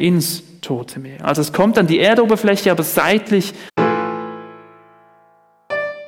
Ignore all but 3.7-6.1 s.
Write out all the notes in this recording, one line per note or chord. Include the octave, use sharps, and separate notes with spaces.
A2 E3 A3 F4 B4
D5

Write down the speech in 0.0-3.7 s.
ins Tote Meer. Also es kommt an die Erdoberfläche, aber seitlich